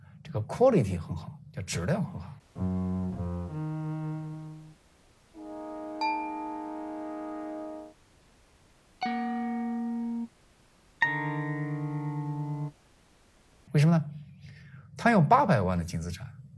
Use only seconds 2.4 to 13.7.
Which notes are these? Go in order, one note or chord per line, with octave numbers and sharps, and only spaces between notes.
F#2
F2
D#3
G#3 A#3 D#4
A5
A#3 F#5
D3 D#3 A#5